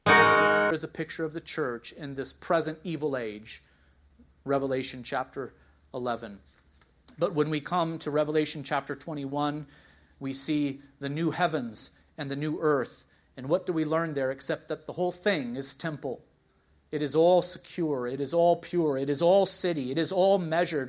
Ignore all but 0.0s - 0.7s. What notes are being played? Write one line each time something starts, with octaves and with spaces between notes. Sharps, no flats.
G#3 D#4 F#4 A#4